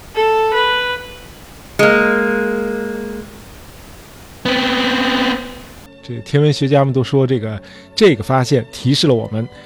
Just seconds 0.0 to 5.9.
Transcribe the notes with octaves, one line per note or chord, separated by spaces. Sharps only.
A4
B4
G#3 A#3
B3 C4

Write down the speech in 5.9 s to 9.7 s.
这天文学家们都说，这个这个发现提示了我们，